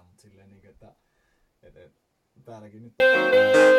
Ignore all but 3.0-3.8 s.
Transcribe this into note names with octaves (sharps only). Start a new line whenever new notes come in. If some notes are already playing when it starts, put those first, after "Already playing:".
Already playing: C4 C5
D#3 F#3 A#3
G#2 C4 C5
D#3 G#3